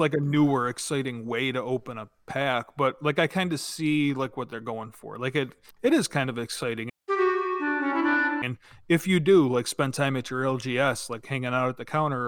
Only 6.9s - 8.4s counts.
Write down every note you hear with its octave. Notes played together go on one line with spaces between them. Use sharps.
G4
F#4
D4
C#4
E4
D4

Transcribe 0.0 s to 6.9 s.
like a newer, exciting way to open a pack, but like I kind of see like what they're going for. Like it, it is kind of exciting.